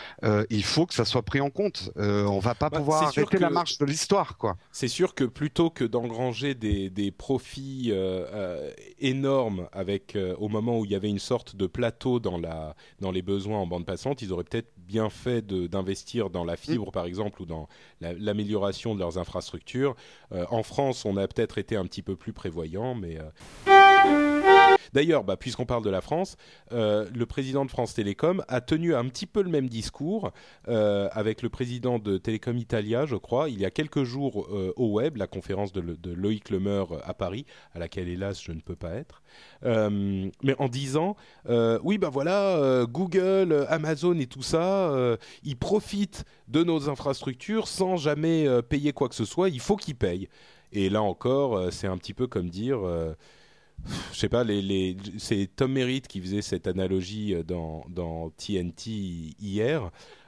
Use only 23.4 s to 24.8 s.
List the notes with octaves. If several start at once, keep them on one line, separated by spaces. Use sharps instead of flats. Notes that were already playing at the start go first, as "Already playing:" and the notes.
G4
D4
G4 A#4